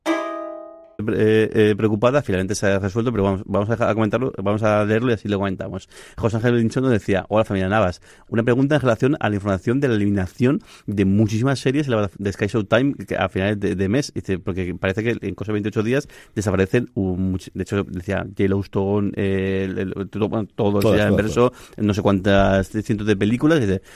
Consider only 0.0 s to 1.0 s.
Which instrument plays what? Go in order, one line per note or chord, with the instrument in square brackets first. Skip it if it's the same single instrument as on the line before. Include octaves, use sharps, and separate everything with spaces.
[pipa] G#3 E4 G4 D#5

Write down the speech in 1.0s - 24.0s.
eh, eh, preocupada, finalmente se ha resuelto, pero vamos, vamos a, comentarlo, vamos a leerlo y así lo comentamos. José Ángel Linchono decía, hola familia Navas, una pregunta en relación a la información de la eliminación de muchísimas series en la de Sky Showtime que a finales de, mes, dice, porque parece que en cosa de 28 días desaparecen, de hecho decía Yellowstone, eh, todo, todo ya en verso, no sé cuántas cientos de películas, y